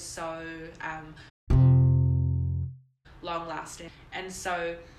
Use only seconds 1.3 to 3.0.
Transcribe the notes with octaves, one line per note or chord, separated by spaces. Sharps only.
F2 C3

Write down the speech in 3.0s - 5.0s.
long lasting. And so